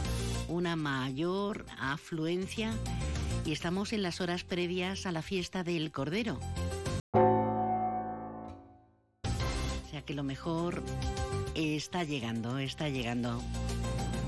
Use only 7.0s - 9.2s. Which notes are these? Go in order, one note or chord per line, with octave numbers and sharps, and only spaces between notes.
A1 F#4 C5 F#5 A5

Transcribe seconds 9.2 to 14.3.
O sea que lo mejor está llegando, está llegando.